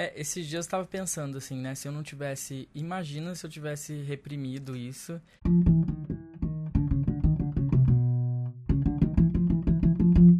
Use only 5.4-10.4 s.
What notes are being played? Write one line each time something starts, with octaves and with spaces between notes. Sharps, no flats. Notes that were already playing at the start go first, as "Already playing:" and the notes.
F3
E3
D#3
E3
D#3
D3
C#3
D3
D#3
D3
C#3
C3
B2
C#3
D3
D#3
E3
F3
E3
E3
E3
F3
F3